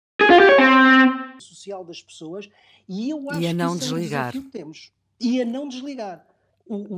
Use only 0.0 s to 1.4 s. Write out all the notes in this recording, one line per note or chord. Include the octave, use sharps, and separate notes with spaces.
G#4
F4
G4
C#5
C4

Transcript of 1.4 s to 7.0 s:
social das pessoas, e eu acho e a não que isso desligar. é um desafio que temos. E a não desligar. O,